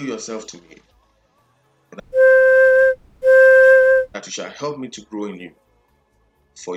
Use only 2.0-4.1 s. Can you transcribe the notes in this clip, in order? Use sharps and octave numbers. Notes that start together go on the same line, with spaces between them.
C5
C5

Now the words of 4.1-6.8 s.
that you shall help me to grow in you for